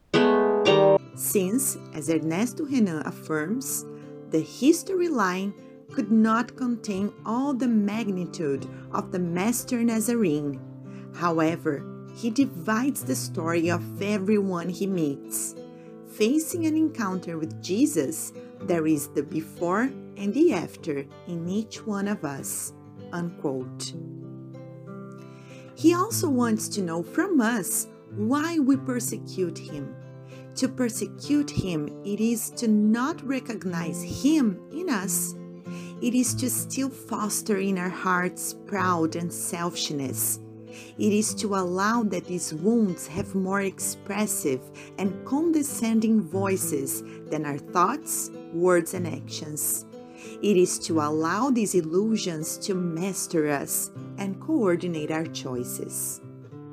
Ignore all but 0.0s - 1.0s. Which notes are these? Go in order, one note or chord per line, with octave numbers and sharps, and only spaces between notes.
G#3 A3 B3 E5
D#3 G3 A#5 D6